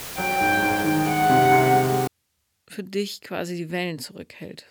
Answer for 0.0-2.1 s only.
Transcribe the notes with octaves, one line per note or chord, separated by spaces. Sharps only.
F#3 G5
G#2
G#2
D#3
G#3 F#5
C3
C3
G#3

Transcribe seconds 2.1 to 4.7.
für dich quasi die Wellen zurückhält.